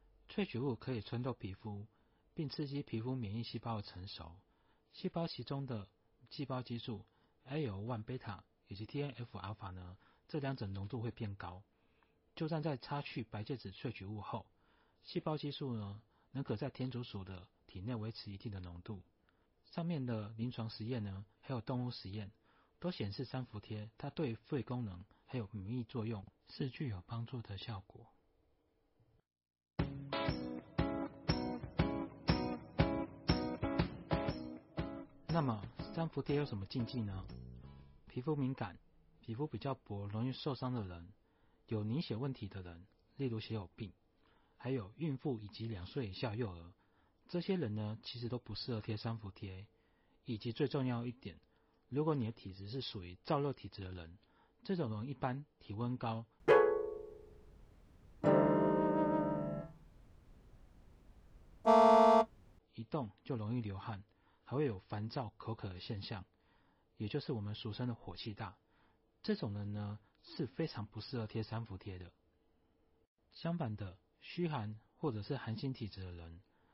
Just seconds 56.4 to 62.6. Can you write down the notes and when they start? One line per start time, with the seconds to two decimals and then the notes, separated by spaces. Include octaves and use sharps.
56.48 F4 G#4 A4 B4 C#5
58.24 D2 D3 E3 G3 D#4 C5
61.66 A3 A#3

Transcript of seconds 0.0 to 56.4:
萃取物可以穿透皮肤，并刺激皮肤免疫细胞的成熟。细胞其中的细胞激素 IL-1 贝塔以及 TNF 阿法呢，这两者浓度会变高。就算在擦去白芥子萃取物后，细胞激素呢，仍可在天竺鼠的体内维持一定的浓度。上面的临床实验呢，还有动物实验，都显示三伏贴它对肺功能还有免疫作用是具有帮助的效果。那么三伏贴有什么禁忌呢？皮肤敏感、皮肤比较薄、容易受伤的人，有凝血问题的人，例如血友病，还有孕妇以及两岁以下幼儿。这些人呢，其实都不适合贴三伏贴，以及最重要一点，如果你的体质是属于燥热体质的人，这种人一般体温高，